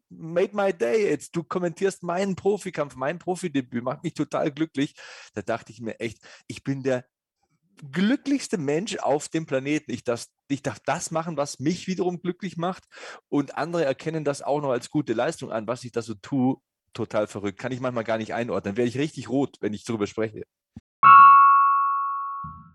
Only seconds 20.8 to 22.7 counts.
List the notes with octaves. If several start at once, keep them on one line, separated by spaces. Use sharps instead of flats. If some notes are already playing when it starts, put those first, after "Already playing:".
C#6 E6 F6